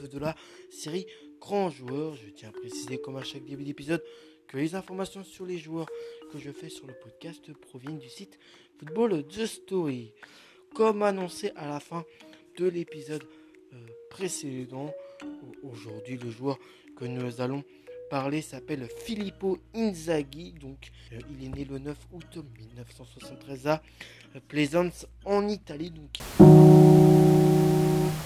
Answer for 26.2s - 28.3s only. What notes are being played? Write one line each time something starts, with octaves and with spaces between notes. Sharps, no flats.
D#3 F#3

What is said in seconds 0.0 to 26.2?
de la série Grand Joueur. Je tiens à préciser, comme à chaque début d'épisode, que les informations sur les joueurs que je fais sur le podcast proviennent du site Football The Story. Comme annoncé à la fin de l'épisode euh, précédent, aujourd'hui le joueur que nous allons s'appelle Filippo Inzaghi. Donc, euh, il est né le 9 août 1973 à Plaisance en Italie. Donc,